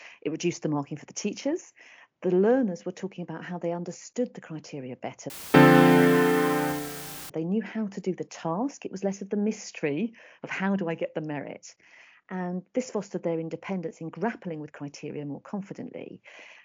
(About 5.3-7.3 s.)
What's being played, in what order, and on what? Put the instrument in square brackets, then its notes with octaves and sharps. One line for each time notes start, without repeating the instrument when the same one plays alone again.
[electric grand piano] D3 F3 C4 A4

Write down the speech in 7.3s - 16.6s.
They knew how to do the task. It was less of the mystery of how do I get the merit. And this fostered their independence in grappling with criteria more confidently.